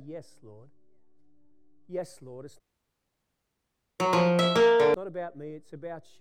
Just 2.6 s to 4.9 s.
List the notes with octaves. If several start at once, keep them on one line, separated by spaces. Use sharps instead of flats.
F#3
F3
E5
A#3
D3